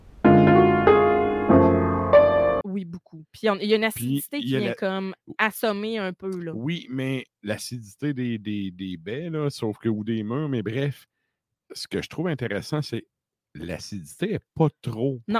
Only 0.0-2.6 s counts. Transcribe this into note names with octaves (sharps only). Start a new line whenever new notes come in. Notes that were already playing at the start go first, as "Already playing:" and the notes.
F#2 D3 G#3 F4
F4
F#4
G#4
F#2 F3 A3
D5